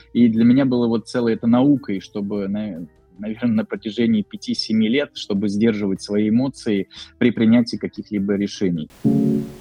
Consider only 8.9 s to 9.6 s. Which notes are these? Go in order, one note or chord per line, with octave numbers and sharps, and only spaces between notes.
D2 C#3 F#3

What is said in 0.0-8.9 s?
и для меня было вот целой это наукой, чтобы, на, наверное, на протяжении 5-7 лет, чтобы сдерживать свои эмоции при принятии каких-либо решений.